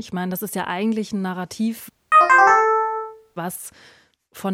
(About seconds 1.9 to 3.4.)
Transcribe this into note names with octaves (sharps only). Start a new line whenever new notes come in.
D#5
F4
C5
G4
A4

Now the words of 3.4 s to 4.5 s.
was von